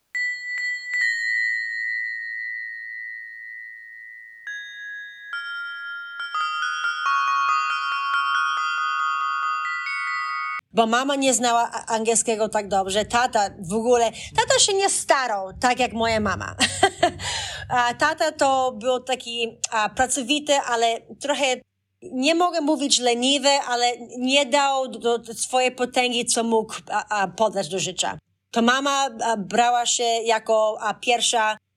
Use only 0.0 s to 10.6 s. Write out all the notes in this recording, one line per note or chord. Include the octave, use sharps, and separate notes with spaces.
B6
B6
B6
A#6
G#6
F6
F6
D#6
F6
F#6
F6
C#6
C#6
D#6
F6
F6
F6
F#6
D#6
D#6
D#6
D#6
D#6
B6
C#7
B6
B6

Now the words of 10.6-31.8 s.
bo mama nie znała angielskiego tak dobrze, tata w ogóle, tata się nie starał, tak jak moja mama. tata to był taki a, pracowity, ale trochę, nie mogę mówić leniwy, ale nie dał do, do swojej potęgi, co mógł a, a, podać do życia. To mama a, brała się jako a, pierwsza